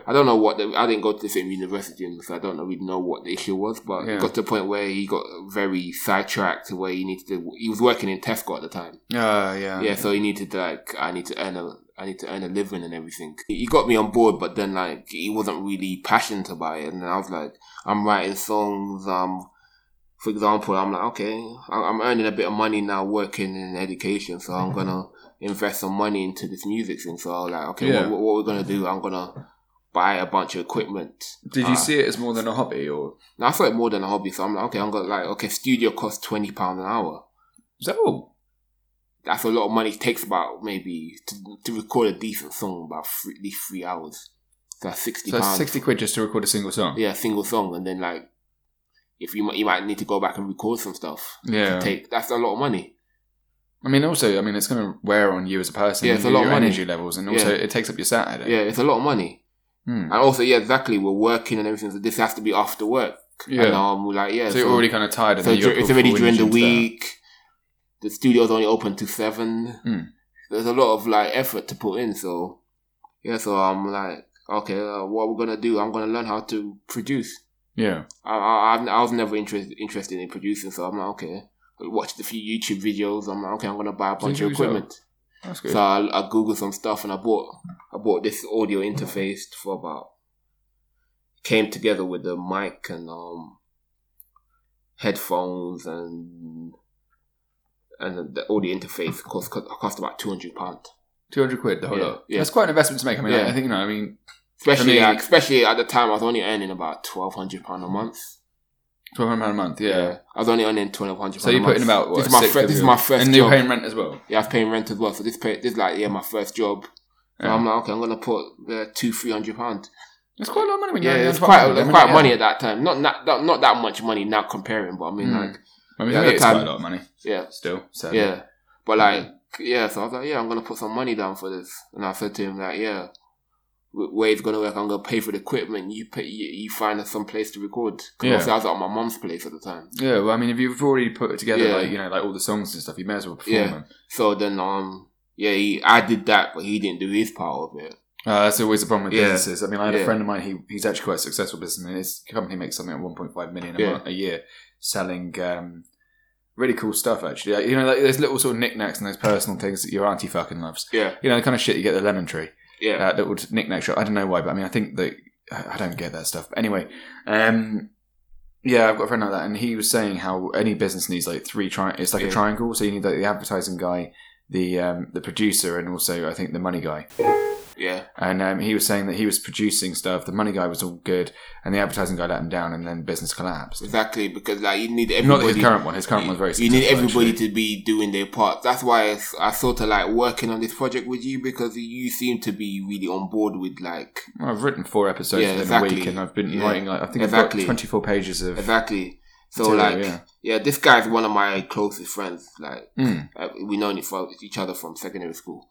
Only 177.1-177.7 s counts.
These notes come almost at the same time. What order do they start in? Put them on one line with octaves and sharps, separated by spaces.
A#4 G#5 G#4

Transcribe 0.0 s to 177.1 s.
I don't know what the, I didn't go to the same university, so I don't know really know what the issue was. But Yeah. it got to the point where he got very sidetracked, to where he needed to. He was working in Tesco at the time. Ah, yeah. Yeah, so he needed to like I need to earn a I need to earn a living and everything. He got me on board, but then like he wasn't really passionate about it, and I was like, I'm writing songs. Um, for example, I'm like, okay, I'm earning a bit of money now working in education, so I'm gonna invest some money into this music thing. So I was like, okay, Yeah. what, what we're gonna do? I'm gonna buy a bunch of equipment. Did you Uh, see it as more than a hobby or? Now I saw it more than a hobby, so I'm like, okay, I'm gonna like, okay, studio costs twenty pounds an hour. Is that all? That's a lot of money. It takes about maybe to, to record a decent song about three, at least three hours. So that's sixty So that's 60 quid just to record a single song? Yeah, single song, and then like if you might you might need to go back and record some stuff. Yeah. Take that's a lot of money. I mean, also, I mean, it's going to wear on you as a person. Yeah, it's a lot of money. energy levels, and also Yeah. it takes up your Saturday. Yeah, it's a lot of money. Hmm. And also, yeah, exactly. We're working and everything, so this has to be after work. Yeah. And um, we're like, yeah. so, you're already kind of tired. And so it's already during the week. that. The studio's only open to seven. Hmm. There's a lot of like effort to put in. So yeah, so I'm like, okay, uh, what we're gonna do? I'm gonna learn how to produce. Yeah. I I, I've- was never interested interested in producing, so I'm like, okay. I watched a few YouTube videos. I'm like, okay, I'm gonna buy a bunch of equipment. That's good. So I, I googled some stuff and I bought I bought this audio interface for about came together with the mic and um headphones and and the audio interface cost cost about two hundred pound. 200 quid, the whole Yeah, lot. yeah. That's quite an investment to make. I mean, Yeah. I think, you know, I mean, Especially me- like, especially at the time I was only earning about twelve hundred pound a month. £1,200 a month, yeah. I was only earning twelve hundred. So you're putting about, what, this is my this is my first And job. you're paying rent as well. yeah, I was paying rent as well. So this pay, this is like yeah my first job. So Yeah. I'm like okay, I'm gonna put uh, two three hundred pound. It's quite a lot of money when Yeah, it's quite I mean, quite yeah. money at that time. Not not not, not that much money now comparing, but I mean Mm. like I mean, Yeah, for me, at the it's time- quite a lot of money yeah still. So. yeah. But like yeah, so I was like yeah, I'm gonna put some money down for this, and I said to him like yeah. w- Way it's gonna work. I'm gonna pay for the equipment. You pay. You, you find us some place to record. 'Cause Yeah. I was at my mom's place at the time. Yeah, well, I mean, if you've already put it together, Yeah. like, you know, like all the songs and stuff, you may as well perform Yeah. them. So then um yeah, he, I did that, but he didn't do his part of it. Uh, that's always the problem with Yeah. businesses. I mean, I had a friend of mine. He he's actually quite a successful businessman. His company makes something like 1.5 million a, Yeah. month, a year, selling um, really cool stuff. Actually, you know, like there's little sort of knickknacks and those personal things that your auntie fucking loves. Yeah, You know, the kind of shit you get at the lemon tree. yeah, That little knickknack shop. I don't know why, but I mean, I think that I don't get that stuff. But anyway, um, yeah, I've got a friend like that, and he was saying how any business needs like three tri. It's like a triangle. So you need like the advertising guy, the um, the producer, and also I think the money guy.